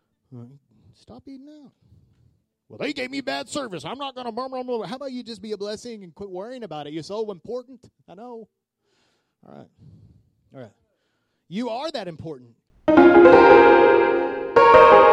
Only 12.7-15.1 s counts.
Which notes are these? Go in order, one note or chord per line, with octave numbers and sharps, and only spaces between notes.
D#4
C#4 F4
F4 G#4
C5
G4 A#4
G#4 C5
A#4 C#5
C5 D#5
G#4 C5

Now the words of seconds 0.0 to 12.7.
Stop eating out. Well, they gave me bad service. I'm not going to murmur. How about you just be a blessing and quit worrying about it? You're so important. I know. All right. All right. You are that important.